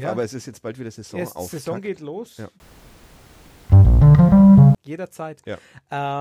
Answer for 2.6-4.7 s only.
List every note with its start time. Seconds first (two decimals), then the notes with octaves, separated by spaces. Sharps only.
3.72 G2
3.85 A#1
4.01 D3
4.19 F3
4.32 G3
4.57 C#3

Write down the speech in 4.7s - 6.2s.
jederzeit. Ja.